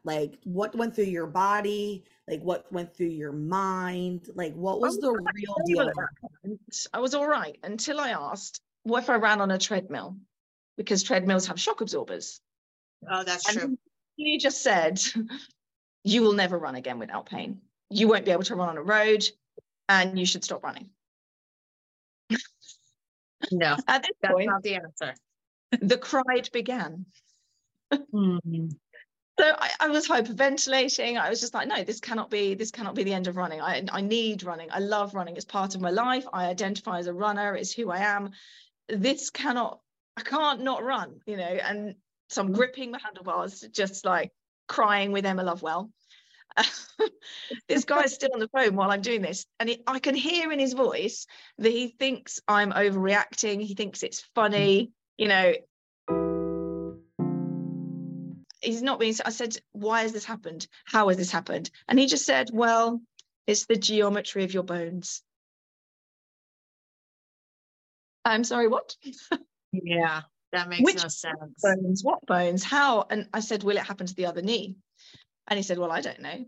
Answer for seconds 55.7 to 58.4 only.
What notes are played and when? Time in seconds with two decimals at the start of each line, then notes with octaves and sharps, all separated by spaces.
56.08 D2 F3 E4 G4 B4 D#6
57.19 D3 F3 G#3 C4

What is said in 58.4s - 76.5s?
he's not being. I said, Why has this happened? How has this happened? And he just said, Well, it's the geometry of your bones. I'm sorry, what? yeah, that makes Which no sense. Bones, what bones? How? And I said, Will it happen to the other knee? And he said, Well, I don't know.